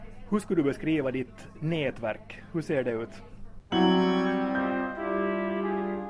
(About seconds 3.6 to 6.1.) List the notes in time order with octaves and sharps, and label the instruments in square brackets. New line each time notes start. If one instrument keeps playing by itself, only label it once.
[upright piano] F#3 E4 F#7 [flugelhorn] G3 [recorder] C4 [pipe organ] G5 C#6 G#6
[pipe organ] F4 C5 D#5 [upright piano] G6
[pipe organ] G3 D4 F4 [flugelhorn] E4 [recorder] G4
[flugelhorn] G#4